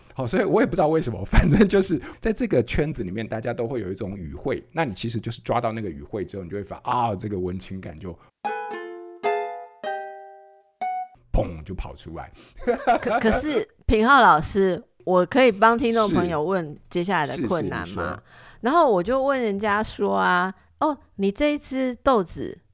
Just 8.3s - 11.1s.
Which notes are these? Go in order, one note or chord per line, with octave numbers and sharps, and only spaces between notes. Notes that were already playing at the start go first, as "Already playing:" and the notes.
A4 B4 G#5
F4 A4
G#4 B4 F5 A5
G4 D#5
F#5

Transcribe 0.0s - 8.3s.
好，所以我也不知道为什么，反正就是在这个圈子里面，大家都会有一种语汇，那你其实就是抓到那个语汇之后，你就会发啊，这个文青感就